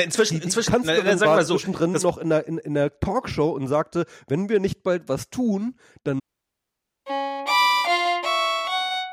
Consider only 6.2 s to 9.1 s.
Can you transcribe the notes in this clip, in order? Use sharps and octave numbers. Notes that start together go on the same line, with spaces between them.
C#4
B5 D6
F4 F5
E5 C#6
F#5